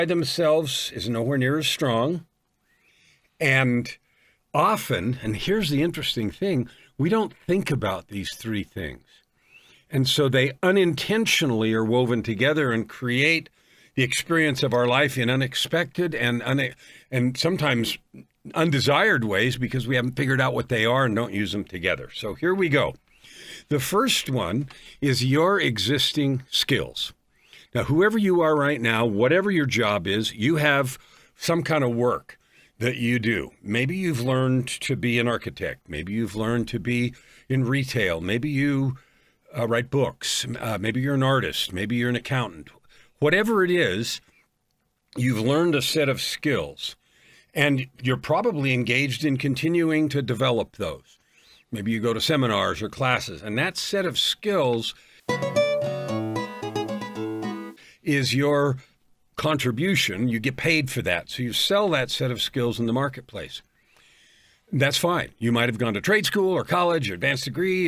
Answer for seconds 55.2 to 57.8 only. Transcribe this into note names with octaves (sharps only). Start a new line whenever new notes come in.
C#3 F#3 B3 B4
C#5
D2 D5
C#3 F#3 B3
A2 C#5
G#3 B3 B4
A2 G#4
G#4
G#3 B3 C#5
B4
A2 A4
G#3 B3 F#4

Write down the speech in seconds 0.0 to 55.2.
themselves is nowhere near as strong. And often, and here's the interesting thing, we don't think about these three things. And so they unintentionally are woven together and create the experience of our life in unexpected and and sometimes undesired ways because we haven't figured out what they are and don't use them together. So here we go. The first one is your existing skills. Now, whoever you are right now, whatever your job is, you have some kind of work that you do. Maybe you've learned to be an architect. Maybe you've learned to be in retail. Maybe you uh, write books. Uh, maybe you're an artist. Maybe you're an accountant. Whatever it is, you've learned a set of skills and you're probably engaged in continuing to develop those. Maybe you go to seminars or classes, and that set of skills